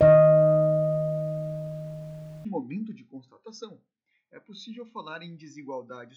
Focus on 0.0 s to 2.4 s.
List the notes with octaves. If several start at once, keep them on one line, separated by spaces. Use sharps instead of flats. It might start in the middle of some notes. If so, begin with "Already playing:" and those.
D#3 D#5